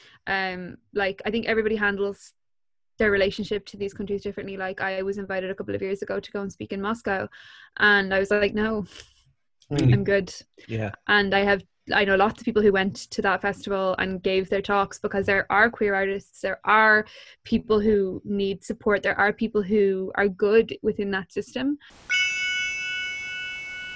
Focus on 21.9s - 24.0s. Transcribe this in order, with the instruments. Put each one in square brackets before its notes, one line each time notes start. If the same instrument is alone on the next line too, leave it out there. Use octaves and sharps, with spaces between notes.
[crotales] F#6 C#7 E7 F#7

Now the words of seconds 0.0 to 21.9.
Um like i think everybody handles their relationship to these countries differently. Like i was invited a couple of years ago to go and speak in moscow and i was like no really? i'm good yeah and i have I know lots of people who went to that festival and gave their talks because there are queer artists, there are people who need support, there are people who are good within that system.